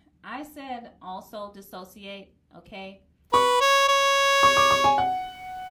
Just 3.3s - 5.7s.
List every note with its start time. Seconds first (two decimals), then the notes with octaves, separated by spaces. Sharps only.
3.33 B4 C#6
3.61 C#5
3.89 C#5
4.43 C#6
4.57 D6
4.71 C#6
4.84 G#5
4.98 F#5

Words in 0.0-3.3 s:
I said also dissociate. Okay.